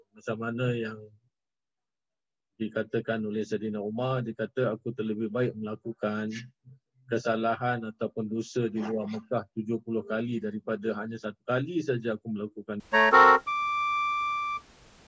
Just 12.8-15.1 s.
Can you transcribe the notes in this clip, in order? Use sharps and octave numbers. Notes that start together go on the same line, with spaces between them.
A3 C#5 A#5
C4 F#4 A4 A#4
D6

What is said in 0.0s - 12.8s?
Macam mana yang dikatakan oleh Sayyidina Umar, dia kata aku terlebih baik melakukan kesalahan ataupun dosa di luar Mekah 70 kali daripada hanya satu kali saja aku melakukan